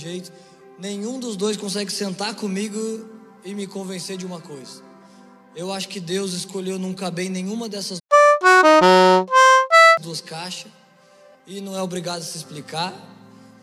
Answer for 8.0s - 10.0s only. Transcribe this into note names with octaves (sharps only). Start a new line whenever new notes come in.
D5
F#4
D#4
F#3
C5
E5